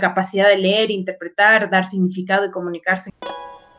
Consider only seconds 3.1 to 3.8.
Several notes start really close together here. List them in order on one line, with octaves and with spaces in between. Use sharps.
B4 C#5 G#5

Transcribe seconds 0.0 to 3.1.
capacidad de leer, interpretar, dar significado y comunicarse